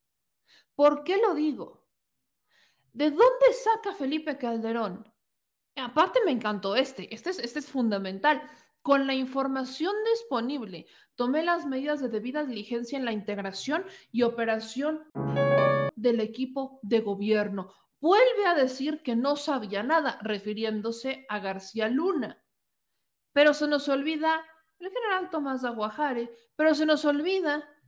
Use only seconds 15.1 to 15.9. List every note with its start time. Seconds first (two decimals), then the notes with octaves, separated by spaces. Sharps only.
15.15 C#2 C#3 E3 A3
15.36 C#5
15.51 C#5
15.58 D5